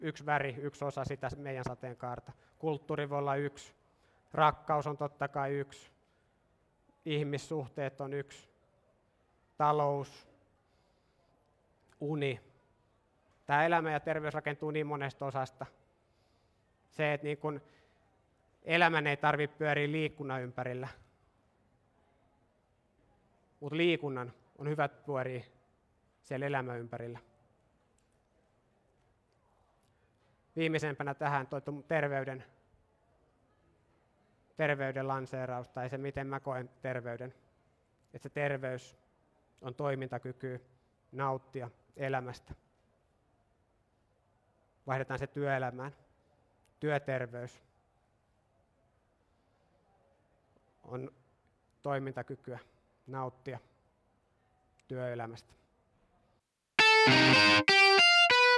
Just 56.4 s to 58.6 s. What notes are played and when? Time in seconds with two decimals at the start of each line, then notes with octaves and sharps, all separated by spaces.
56.80 A4
57.07 C3 D#4
57.33 D#4 C5
57.69 G4
57.99 F5
58.31 B4